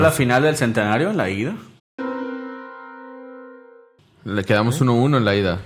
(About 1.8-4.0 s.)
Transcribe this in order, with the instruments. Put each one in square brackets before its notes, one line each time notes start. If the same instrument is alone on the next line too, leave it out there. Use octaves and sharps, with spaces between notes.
[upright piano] C4 A#4 B4